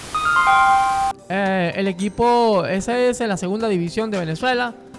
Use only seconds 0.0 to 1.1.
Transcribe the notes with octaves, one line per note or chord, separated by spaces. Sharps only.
D#6
F6
C6
G5